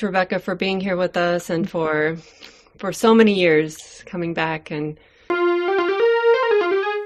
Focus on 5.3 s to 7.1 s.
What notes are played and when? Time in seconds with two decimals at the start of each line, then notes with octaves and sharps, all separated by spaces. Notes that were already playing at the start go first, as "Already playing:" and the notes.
Already playing: F4
5.68 G4
5.78 F4
5.89 G4
6.00 A#4
6.34 C5
6.43 A#4
6.51 G#4
6.61 F4
6.71 G4
6.83 G#4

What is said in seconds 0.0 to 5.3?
Rebecca, for being here with us and for for so many years coming back and